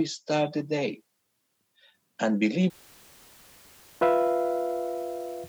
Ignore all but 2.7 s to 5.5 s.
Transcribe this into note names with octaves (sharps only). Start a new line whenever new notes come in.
F4 B4 E5 F5